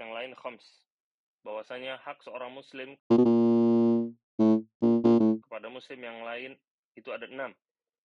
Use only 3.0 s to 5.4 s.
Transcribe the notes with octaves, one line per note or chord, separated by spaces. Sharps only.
A#2
B2
A#2
A2
A#2
A#2
A2